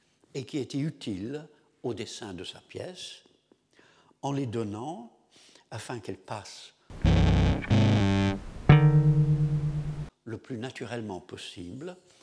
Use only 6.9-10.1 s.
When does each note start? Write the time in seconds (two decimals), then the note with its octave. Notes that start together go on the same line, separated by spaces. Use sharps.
7.04 B1 F#2 E3
7.70 G#2 C3
8.00 G2
8.69 D3 D#3